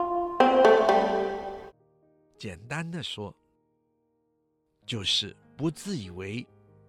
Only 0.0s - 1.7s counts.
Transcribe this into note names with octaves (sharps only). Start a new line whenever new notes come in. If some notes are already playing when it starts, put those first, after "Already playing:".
Already playing: F4
C4
A3
G3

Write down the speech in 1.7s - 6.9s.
简单的说，就是不自以为